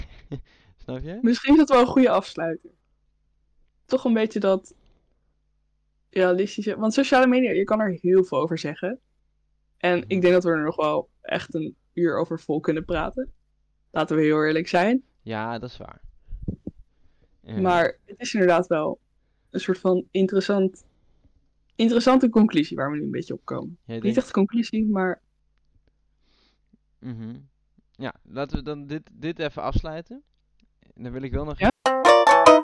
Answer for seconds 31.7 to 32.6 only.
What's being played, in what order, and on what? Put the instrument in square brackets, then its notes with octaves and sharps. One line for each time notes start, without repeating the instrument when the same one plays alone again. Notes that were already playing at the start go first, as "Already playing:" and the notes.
[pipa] C4
F4 A#4 C#5 D5
E3 C#5 A5
D#4 E4 B4 D#5